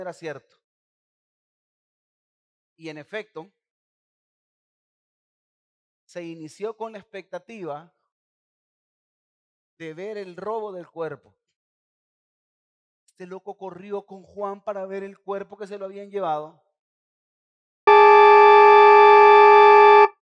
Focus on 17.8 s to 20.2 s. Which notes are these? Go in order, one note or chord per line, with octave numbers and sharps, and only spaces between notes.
G#4 A5 D6